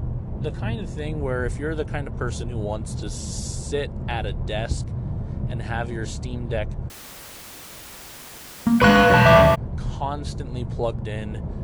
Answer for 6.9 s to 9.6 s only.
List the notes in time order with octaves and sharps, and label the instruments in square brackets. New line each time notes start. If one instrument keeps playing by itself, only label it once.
[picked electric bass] A#3
[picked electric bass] A#1 F3 G#3 [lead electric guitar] B4 F5 [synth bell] B5 C#6 F#6
[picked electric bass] E1 [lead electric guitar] F#2 A5
[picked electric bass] D#1 G#1 D2 [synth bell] E5 D6